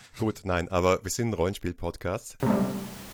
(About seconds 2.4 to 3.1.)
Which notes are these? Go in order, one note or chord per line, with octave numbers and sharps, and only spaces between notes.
C3 G3 A3